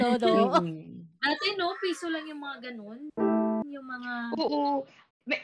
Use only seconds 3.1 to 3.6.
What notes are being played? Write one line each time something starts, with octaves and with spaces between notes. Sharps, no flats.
A3 E4 G4 E5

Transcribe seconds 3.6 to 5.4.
Yung mga... Oo. May,